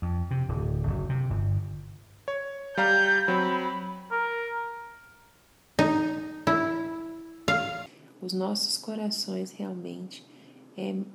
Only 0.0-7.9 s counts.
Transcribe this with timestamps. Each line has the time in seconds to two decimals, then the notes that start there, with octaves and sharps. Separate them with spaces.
0.02 F2
0.31 C3
0.49 D1
0.87 F#1
1.09 C3
1.30 G1
2.28 C#5
2.77 G3 F5 A#5 G6
3.28 F#3 C4 B5
4.11 A#4
5.79 D#4
6.47 E4
7.48 F5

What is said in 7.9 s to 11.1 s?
os nossos corações realmente é,